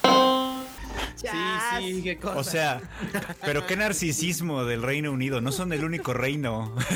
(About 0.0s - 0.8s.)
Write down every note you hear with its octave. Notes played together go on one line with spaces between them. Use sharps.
C4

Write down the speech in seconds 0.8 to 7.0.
Sí, sí, qué cosa. O sea, pero qué narcisismo del Reino Unido. No son el único reino.